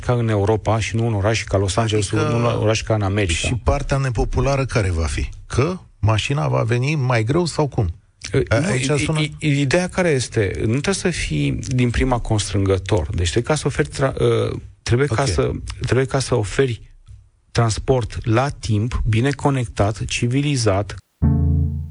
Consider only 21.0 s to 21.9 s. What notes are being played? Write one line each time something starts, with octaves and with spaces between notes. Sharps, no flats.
E2 C#3 A3